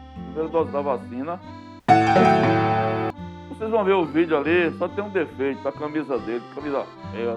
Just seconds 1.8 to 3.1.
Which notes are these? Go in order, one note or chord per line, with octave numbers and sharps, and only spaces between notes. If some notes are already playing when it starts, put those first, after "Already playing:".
A2 F#5
G5
F#3 A3
G5
A2